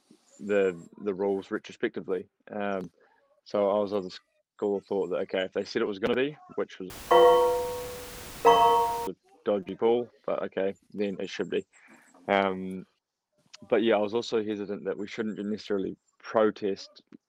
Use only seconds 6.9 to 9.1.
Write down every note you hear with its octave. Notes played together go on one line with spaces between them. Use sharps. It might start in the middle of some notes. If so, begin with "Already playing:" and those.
F4 B4 F5 A#5 C#6
A#4 F5 A#5 C#6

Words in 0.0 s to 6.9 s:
the the rules retrospectively. Um, so I was of the school of thought that okay, if they said it was going to be, which was